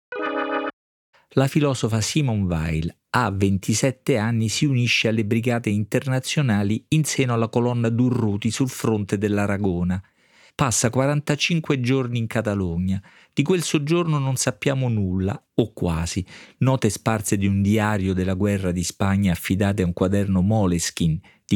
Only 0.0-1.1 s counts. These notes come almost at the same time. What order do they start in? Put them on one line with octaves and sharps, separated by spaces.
B4 G#4 D#4 D5 C#4